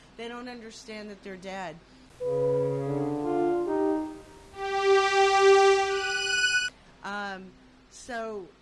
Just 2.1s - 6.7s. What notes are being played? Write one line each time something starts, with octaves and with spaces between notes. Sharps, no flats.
C#3 B4
D3
F4
D#4 G4
G4
F#6 D#7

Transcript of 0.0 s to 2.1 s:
They don't understand that they're dead.